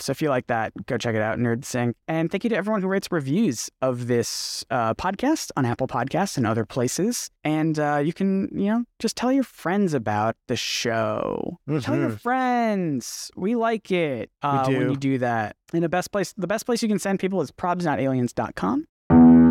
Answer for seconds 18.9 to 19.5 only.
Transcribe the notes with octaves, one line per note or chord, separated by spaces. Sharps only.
E2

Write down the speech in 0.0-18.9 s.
So if you like that, go check it out, Nerd Sync. And thank you to everyone who writes reviews of this uh, podcast on Apple Podcasts and other places. And uh, you can, you know, just tell your friends about the show. Tell your Mhm. friends. We like it uh, when do. you do that. And the best place, the best place you can send people is probsnotaliens.com.